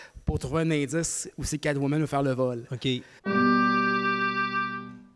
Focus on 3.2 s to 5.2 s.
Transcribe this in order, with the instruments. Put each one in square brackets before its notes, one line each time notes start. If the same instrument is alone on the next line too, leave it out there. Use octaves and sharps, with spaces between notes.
[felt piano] B2 G3 [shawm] G4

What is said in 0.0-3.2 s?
pour trouver un indice où c'est Catwoman va faire le vol. OK.